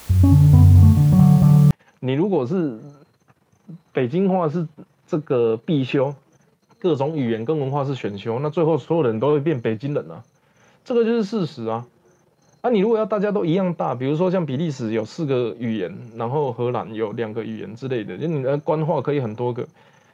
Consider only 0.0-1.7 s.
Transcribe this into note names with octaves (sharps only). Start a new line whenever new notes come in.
F#2
C#4
D3
F#2 B3
D3
A3
D3
F#3
D3
D3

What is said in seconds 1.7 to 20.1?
你如果是北京话是这个必修，各种语言跟文化是选修，那最后所有人都会变北京人啊。这个就是事实啊！啊，你如果要大家都一样大，比如说像比利时有四个语言，然后荷兰有两个语言之类的，就你的官话可以很多个。